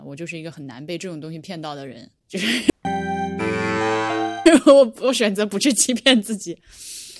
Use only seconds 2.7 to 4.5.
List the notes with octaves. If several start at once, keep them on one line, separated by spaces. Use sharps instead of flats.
F2 G3 G5
A2 D7
G5
F5